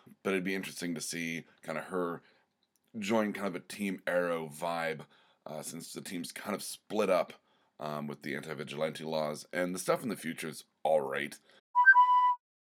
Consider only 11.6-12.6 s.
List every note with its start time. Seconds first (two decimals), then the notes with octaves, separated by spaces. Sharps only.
11.76 B5
11.85 G6
11.94 B5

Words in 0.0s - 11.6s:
But it'd be interesting to see kind of her join kind of a Team Arrow vibe, uh, since the team's kind of split up um, with the anti-vigilante laws, and the stuff in the future is all right.